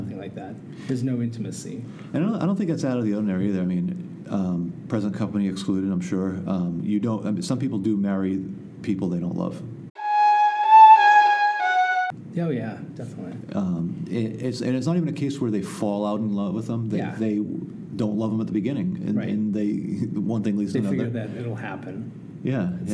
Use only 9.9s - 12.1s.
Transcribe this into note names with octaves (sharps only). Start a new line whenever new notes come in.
G#5
A5
G#5
G#5
F#5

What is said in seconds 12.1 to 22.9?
Oh, yeah, definitely. Um, it, it's and it's not even a case where they fall out in love with them. They, Yeah. they don't love them at the beginning, and, Right. and they one thing leads They to figure another. that it'll happen yeah, at yeah.